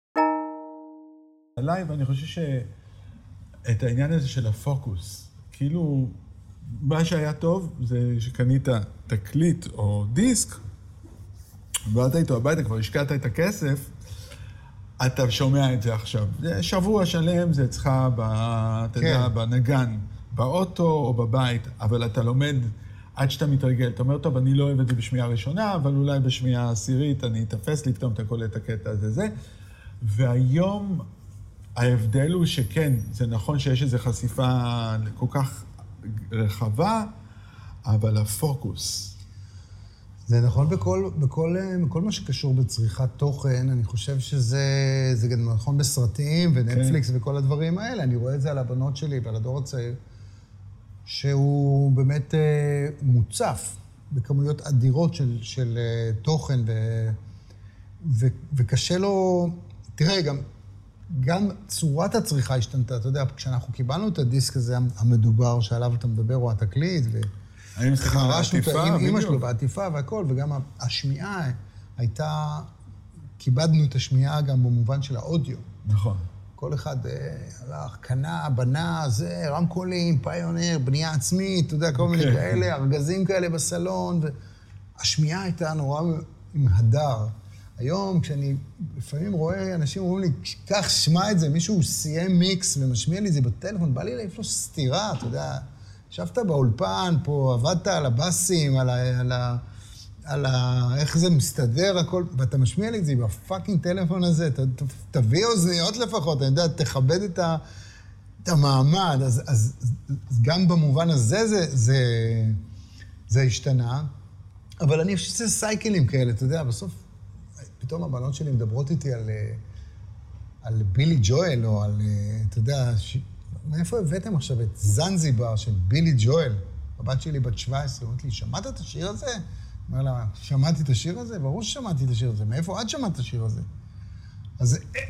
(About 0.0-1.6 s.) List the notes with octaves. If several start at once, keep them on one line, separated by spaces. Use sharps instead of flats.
D#4 A#4 D#5 G#5 A#5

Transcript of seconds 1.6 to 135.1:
עליי, ואני חושב שאת העניין הזה של הפוקוס, כאילו, מה שהיה טוב זה שקנית תקליט או דיסק, ובאת איתו הביתה, כבר השקעת את הכסף, אתה שומע את זה עכשיו. זה שבוע שלם, זה אצלך, ב, אתה כן. יודע, בנגן, באוטו או בבית, אבל אתה לומד... עד שאתה מתרגל. אתה אומר, טוב, אני לא אוהב את זה בשמיעה ראשונה, אבל אולי בשמיעה עשירית אני אתפס לי פתאום את הכל את הקטע הזה זה. והיום ההבדל הוא שכן, זה נכון שיש איזו חשיפה כל כך רחבה, אבל הפוקוס. זה נכון בכל, בכל, בכל מה שקשור בצריכת תוכן, אני חושב שזה גם נכון בסרטים ונטפליקס כן. וכל הדברים האלה. אני רואה את זה על הבנות שלי ועל הדור הצעיר. שהוא באמת אה, מוצף בכמויות אדירות של, של אה, תוכן, ו, ו, וקשה לו... תראה, גם, גם צורת הצריכה השתנתה. אתה יודע, כשאנחנו קיבלנו את הדיסק הזה המדובר שעליו אתה מדבר, או התקליט, וחרשנו את האימא שלו, והעטיפה והכל, וגם השמיעה הייתה... כיבדנו את השמיעה גם במובן של האודיו. נכון. כל אחד אה, הלך, קנה, בנה, זה, רמקולים, פיונר, בנייה עצמית, אתה יודע, כל מיני כן. כאלה, ארגזים כאלה בסלון, והשמיעה הייתה נורא עם הדר. היום, כשאני לפעמים רואה אנשים אומרים לי, קח, שמע את זה, מישהו סיים מיקס ומשמיע לי את זה בטלפון, בא לי להעיף לו סטירה, אתה יודע. ישבת באולפן פה, עבדת על הבאסים, על, ה, על, ה, על ה... איך זה מסתדר הכל, ואתה משמיע לי את זה בפאקינג טלפון הזה, ת, ת, תביא אוזניות לפחות, אני יודע, תכבד את, ה, את המעמד, אז, אז, אז גם במובן הזה זה, זה, זה השתנה, אבל אני חושב שזה סייקלים כאלה, אתה יודע, בסוף פתאום הבנות שלי מדברות איתי על, על בילי ג'ואל, או על, אתה יודע, ש... מאיפה הבאתם עכשיו את זנזיבר של בילי ג'ואל? הבת שלי בת 17, אומרת לי, שמעת את השיר הזה? אומר לה, שמעתי את השיר הזה? ברור ששמעתי את השיר הזה. מאיפה את שמעת את השיר הזה? אז